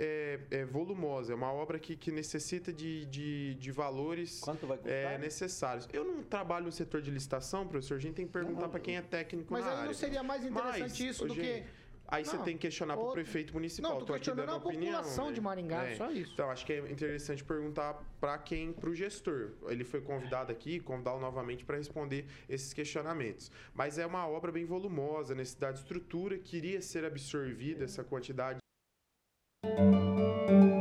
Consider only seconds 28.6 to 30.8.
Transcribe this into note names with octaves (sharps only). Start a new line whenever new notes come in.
A3
G2
D5
A3
G3
G#5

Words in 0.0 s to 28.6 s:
é, é volumosa, é uma obra que, que necessita de, de, de valores Quanto vai custar? É, necessários. Eu não trabalho no setor de licitação, professor. A gente tem que perguntar para quem é técnico Mas na aí área. não seria mais interessante Mas, isso do gente, que Aí você tem que questionar para o prefeito municipal. Não, tô, tô questionando a opinião, população né? de Maringá, é. só isso. Então, acho que é interessante perguntar para quem? Para o gestor. Ele foi convidado aqui, convidá-lo novamente para responder esses questionamentos. Mas é uma obra bem volumosa, necessidade de estrutura, queria ser absorvida essa quantidade